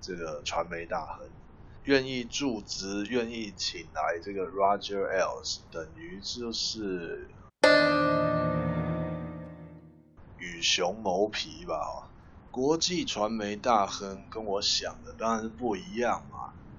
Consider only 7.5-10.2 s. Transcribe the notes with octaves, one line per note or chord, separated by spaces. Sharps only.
E2 A#2 D#3 D4 C5 D#5